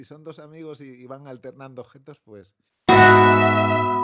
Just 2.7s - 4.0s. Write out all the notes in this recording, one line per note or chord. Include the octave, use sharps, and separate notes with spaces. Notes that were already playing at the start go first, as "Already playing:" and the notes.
E2 G#2 B3 F#4 E5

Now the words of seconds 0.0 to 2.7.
son dos amigos y, van alternando objetos, pues.